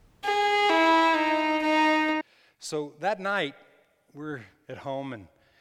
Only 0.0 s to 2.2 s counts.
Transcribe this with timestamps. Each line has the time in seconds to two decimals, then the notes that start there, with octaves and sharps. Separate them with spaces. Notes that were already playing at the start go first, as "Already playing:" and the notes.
0.24 G#4
0.70 E4
1.16 D#4
1.61 D#4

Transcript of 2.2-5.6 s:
So that night, we're at home and